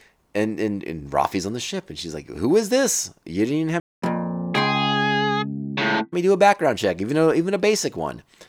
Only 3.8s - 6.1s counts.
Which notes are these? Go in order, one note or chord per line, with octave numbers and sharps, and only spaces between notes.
F2 A#2
C#2 G#4 G5 C6
A2 C#3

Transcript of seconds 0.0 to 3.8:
and and and Raffi's on the ship, and she's like, "Who is this? You didn't even have